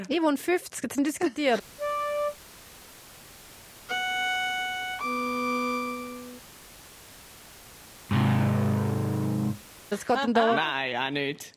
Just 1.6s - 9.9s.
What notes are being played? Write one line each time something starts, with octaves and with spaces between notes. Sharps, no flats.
D5
F#5
B3 D6
G#2 C3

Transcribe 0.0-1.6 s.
Yvonne, 50. Jetzt diskutiert.